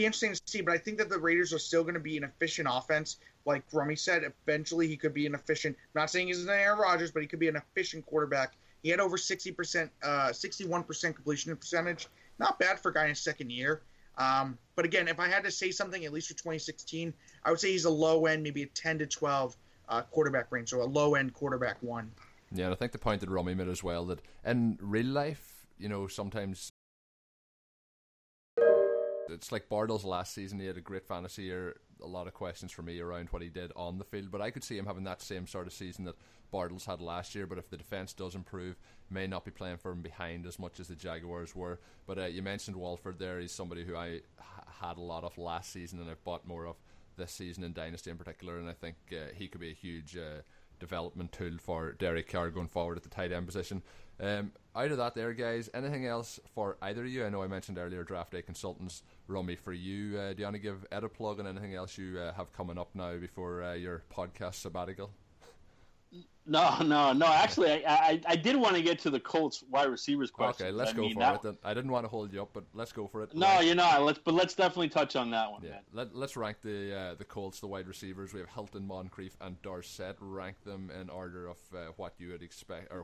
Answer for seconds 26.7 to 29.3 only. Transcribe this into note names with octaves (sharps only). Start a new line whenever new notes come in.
G4 A#4 D5 D#5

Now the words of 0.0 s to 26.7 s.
interesting to see. But I think that the Raiders are still going to be an efficient offense. Like Rummy said, eventually he could be an efficient. Not saying he's an Aaron Rodgers, but he could be an efficient quarterback. He had over sixty percent, uh, sixty-one percent completion percentage. Not bad for a guy in his second year. Um, but again, if I had to say something, at least for 2016, I would say he's a low end, maybe a 10 to 12 uh, quarterback range, so a low end quarterback one. Yeah, and I think the point that Rummy made as well that in real life, you know, sometimes